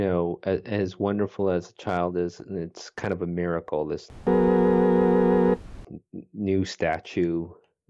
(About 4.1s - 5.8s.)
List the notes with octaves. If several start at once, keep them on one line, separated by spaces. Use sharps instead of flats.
F#3 B3 G#4 A#4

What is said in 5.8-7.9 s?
n- new statue,